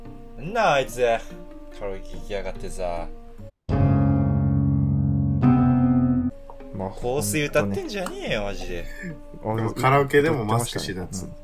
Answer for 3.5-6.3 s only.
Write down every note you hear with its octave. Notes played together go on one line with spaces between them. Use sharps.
F#1 D2 G#2 C#3
F1 C3 B3 C4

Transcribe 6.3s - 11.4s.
まあ香水歌ってんんじゃねえよマジで。でもカラオケでもマスクしてたやつ